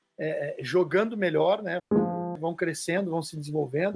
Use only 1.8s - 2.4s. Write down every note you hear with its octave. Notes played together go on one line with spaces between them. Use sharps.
G#3
F3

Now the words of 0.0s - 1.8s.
é, é, jogando melhor, né?